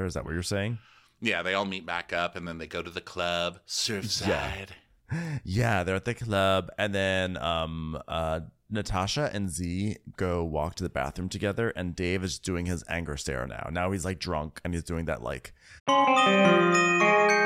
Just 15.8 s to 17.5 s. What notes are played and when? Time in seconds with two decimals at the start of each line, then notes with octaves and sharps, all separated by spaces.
15.88 C#4 C6
16.07 C4
16.16 D#6 A#6 D#7 G7
16.26 G3
16.45 F3 C6
16.72 D#6 A#6 D#7 G7
17.00 G#3 C#6
17.29 G6 C#7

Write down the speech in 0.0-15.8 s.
Is that what you're saying? Yeah, they all meet back up, and then they go to the club, Surfside. Yeah, they're at the club, and then um, uh, Natasha and Z go walk to the bathroom together, and Dave is doing his anger stare now. Now he's like drunk, and he's doing that like